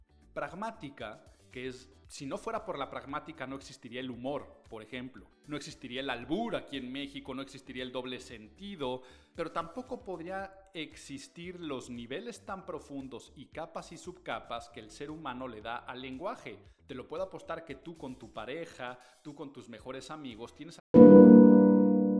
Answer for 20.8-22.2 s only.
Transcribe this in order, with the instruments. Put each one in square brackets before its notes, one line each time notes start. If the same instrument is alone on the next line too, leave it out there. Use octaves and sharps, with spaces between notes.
[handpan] G3 A#3 D4 E4 B4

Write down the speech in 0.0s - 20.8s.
Pragmática que es, si no fuera por la pragmática no existiría el humor, por ejemplo, no existiría el albur aquí en México, no existiría el doble sentido, pero tampoco podría existir los niveles tan profundos y capas y subcapas que el ser humano le da al lenguaje. Te lo puedo apostar que tú con tu pareja, tú con tus mejores amigos, tienes